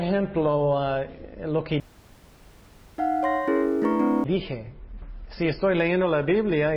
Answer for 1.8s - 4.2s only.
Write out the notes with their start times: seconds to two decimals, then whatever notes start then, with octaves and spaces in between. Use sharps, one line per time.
2.98 D#4 F5 F#5
3.23 C#5 C6 A#6
3.47 C#4 E4 G#4 A#4
3.82 A3 D4 E4 B4 A#5 C#6
3.99 C4 D4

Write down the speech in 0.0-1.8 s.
ejemplo, uh, lo que